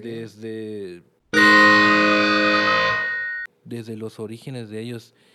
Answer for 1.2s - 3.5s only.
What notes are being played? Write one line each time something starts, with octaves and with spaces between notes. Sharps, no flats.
G#2 A#4 C5 D#6 F#6 A#6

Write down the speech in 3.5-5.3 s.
desde los orígenes de ellos,